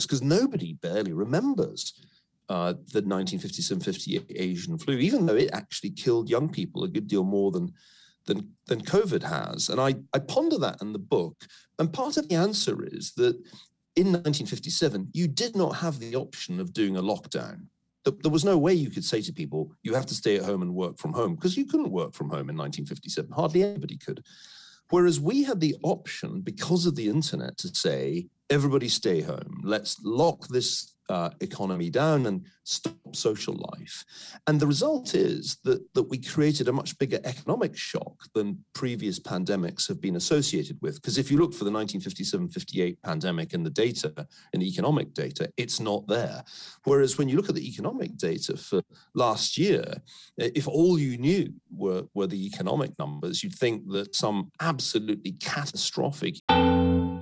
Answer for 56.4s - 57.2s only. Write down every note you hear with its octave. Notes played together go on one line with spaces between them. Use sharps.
F2 C4 A4 B4 G5 A5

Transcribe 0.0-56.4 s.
Because nobody barely remembers. Uh, the 1957 58 Asian flu, even though it actually killed young people a good deal more than than than COVID has. And I, I ponder that in the book. And part of the answer is that in 1957, you did not have the option of doing a lockdown. There was no way you could say to people, you have to stay at home and work from home, because you couldn't work from home in 1957. Hardly anybody could. Whereas we had the option, because of the internet, to say, everybody stay home. Let's lock this uh, economy down and stop social life. And the result is that, that we created a much bigger economic shock than previous pandemics have been associated with. Because if you look for the 1957 58 pandemic in the data, in the economic data, it's not there. Whereas when you look at the economic data for last year, if all you knew were, were the economic numbers, you'd think that some absolutely catastrophic